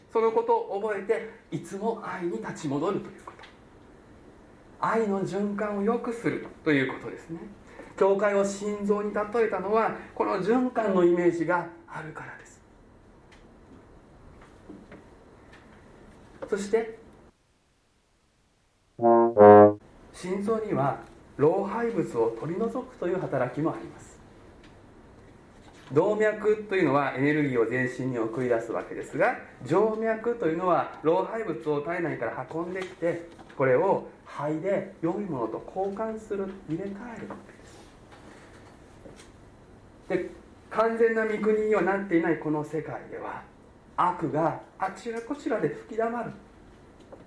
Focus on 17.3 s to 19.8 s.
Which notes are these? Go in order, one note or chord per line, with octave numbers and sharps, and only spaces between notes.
A#2
G#2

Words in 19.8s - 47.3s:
心臓には老廃物を取り除くという働きもあります。動脈というのはエネルギーを全身に送り出すわけですが静脈というのは老廃物を体内から運んできてこれを肺で良いものと交換する入れ替えるわけです。で完全な御国にはなっていないこの世界では悪があちらこちらで吹きだまる。